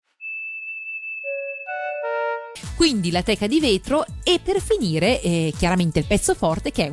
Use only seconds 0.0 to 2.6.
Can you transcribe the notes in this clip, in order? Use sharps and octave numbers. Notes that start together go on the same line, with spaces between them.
E7
C#5
D5 F#5
A#4